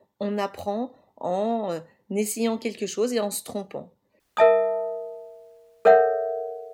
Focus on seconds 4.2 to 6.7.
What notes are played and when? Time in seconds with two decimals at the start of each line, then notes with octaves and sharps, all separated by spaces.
4.37 A#4 E5 A5 D#6
5.85 A4 A#4 C#5 E5 F#5